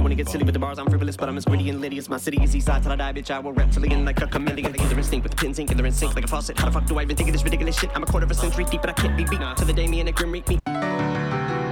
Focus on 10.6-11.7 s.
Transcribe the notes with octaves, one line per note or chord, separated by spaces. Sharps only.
D3 F#5
E5
F#3 D5
B4
D2
D2
C3 G4
E3 F#4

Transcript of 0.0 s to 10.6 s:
You wanna get silly with the bars? I'm frivolous, but I'm as witty and litty as my city is east side till I die, bitch. I will reptilian like a chameleon. Either instinct with the pins ink, either in sync like a faucet. How the fuck do I even think of this ridiculous shit? I'm a quarter of a century deep, but I can't be beat. To the day me and a grim reap me.